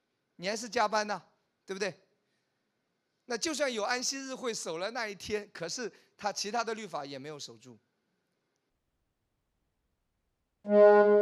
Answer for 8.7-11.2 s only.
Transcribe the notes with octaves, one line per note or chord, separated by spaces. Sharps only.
G#3